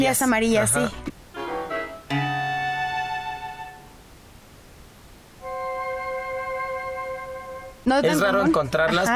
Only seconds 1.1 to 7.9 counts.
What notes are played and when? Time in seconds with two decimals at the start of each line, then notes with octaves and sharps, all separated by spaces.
1.35 F#2 C#3 F#3 F4
1.47 D3 E3 F#3 B3 D#4 G4
1.69 C#4 D#4 E4 G#4 A#4 E5
2.10 C#3 F#5 A5
5.41 C5 F#5 C6